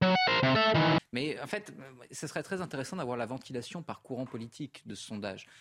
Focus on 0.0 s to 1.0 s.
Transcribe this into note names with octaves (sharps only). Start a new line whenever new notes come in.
F#3
F#5
A#4 C5
C3
A4 E5
D#3 E3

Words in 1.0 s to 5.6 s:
Mais en fait, ce serait très intéressant d'avoir la ventilation par courant politique de ce sondage.